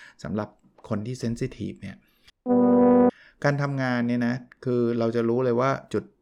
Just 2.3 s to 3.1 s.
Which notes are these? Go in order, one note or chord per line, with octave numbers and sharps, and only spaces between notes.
A#2 G3 B3